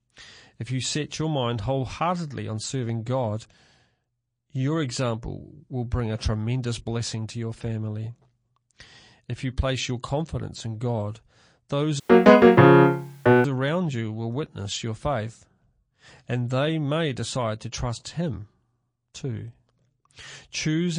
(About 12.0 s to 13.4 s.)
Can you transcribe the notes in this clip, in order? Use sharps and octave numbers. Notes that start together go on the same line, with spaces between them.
F#3 A#3
G#3 B3
F#3 A#3
C#3 F3
B2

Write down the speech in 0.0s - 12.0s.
If you set your mind wholeheartedly on serving God, your example will bring a tremendous blessing to your family. If you place your confidence in God, those